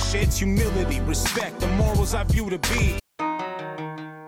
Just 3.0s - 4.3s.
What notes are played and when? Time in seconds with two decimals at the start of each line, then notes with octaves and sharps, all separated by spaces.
3.19 F2 D#4
3.39 F#3
3.59 D#3
3.78 D#3
3.98 D#3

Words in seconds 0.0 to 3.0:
shit? It's humility, respect, the morals I view to be